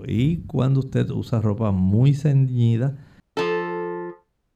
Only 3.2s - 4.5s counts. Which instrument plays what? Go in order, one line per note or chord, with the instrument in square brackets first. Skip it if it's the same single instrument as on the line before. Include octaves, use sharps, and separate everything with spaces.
[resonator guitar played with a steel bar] F3 A4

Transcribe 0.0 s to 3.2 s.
Y cuando usted usa ropa muy ceñida,